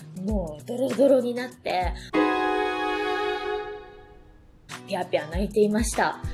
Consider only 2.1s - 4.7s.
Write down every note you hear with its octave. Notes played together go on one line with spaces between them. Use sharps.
D#4 F#4 G#4 B4 C5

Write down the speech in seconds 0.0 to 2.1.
もうドロドロになって、